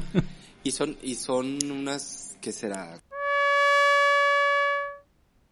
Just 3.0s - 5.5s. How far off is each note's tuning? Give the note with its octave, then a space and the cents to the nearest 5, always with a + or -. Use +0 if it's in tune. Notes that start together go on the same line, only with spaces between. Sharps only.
C#5 +45